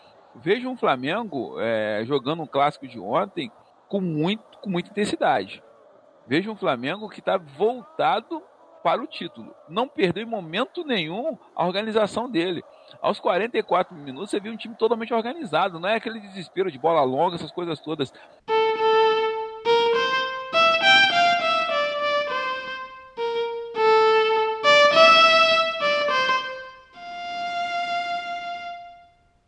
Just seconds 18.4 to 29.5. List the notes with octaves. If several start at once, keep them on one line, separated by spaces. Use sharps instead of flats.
A4
A4
A#4
C5
E5
G5
F5
E5
D5
D5
C5
A#4
A4
D5
E5
D5
C5
F5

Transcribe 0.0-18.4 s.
Veja um Flamengo é, jogando um clássico de ontem com, muito, com muita intensidade. Veja um Flamengo que está voltado para o título. Não perdeu em momento nenhum a organização dele. Aos 44 minutos você viu um time totalmente organizado, não é aquele desespero de bola longa, essas coisas todas.